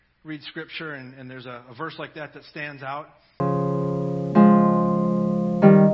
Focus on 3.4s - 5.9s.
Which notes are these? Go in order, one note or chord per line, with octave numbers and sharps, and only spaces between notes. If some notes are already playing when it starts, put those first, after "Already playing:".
Already playing: C#3 F3
F3 G#3
D#3 G3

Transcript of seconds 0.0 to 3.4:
read scripture and, and there's a, a verse like that that stands out,